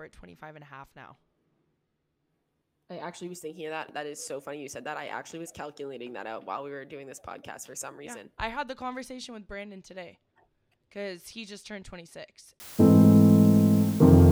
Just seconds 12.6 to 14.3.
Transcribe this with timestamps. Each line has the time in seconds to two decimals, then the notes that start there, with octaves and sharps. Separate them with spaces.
12.79 G#2 E3 A3 C4 D#4
14.00 F2 C3 D#3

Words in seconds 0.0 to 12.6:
We're at 25 and a half now. I actually was thinking of that. That is so funny you said that. I actually was calculating that out while we were doing this podcast for some Yeah. reason. I had the conversation with Brandon today because he just turned 26.